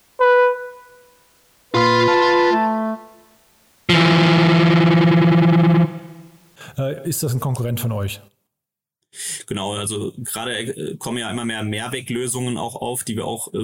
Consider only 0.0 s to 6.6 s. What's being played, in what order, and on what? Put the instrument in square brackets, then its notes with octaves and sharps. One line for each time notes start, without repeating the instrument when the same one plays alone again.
[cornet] B4
[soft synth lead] A#2 [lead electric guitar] F4 C6 [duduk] B4
[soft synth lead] A5
[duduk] A3
[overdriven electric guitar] E3 F3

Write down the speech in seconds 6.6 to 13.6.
Äh, ist das ein Konkurrent von euch? Genau, also gerade äh, kommen ja immer mehr Mehrweglösungen auch auf, die wir auch äh,